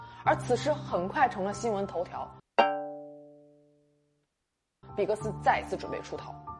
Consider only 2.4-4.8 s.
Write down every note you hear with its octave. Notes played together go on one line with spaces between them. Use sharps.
D3 G5 A#5